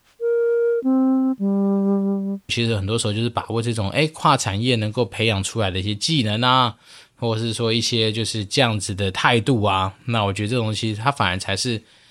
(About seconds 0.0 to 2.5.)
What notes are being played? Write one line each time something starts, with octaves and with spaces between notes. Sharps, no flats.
A#4
C4
G3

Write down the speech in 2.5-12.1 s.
其实很多时候就是把握这种诶跨产业能够培养出来的一些技能啊，或者是说一些就是这样子的态度啊。那我觉得这东西它反而才是